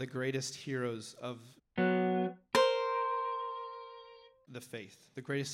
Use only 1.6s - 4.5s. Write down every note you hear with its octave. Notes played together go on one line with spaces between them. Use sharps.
F#3 B3
A#4 C5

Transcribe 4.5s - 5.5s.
the faith, the greatest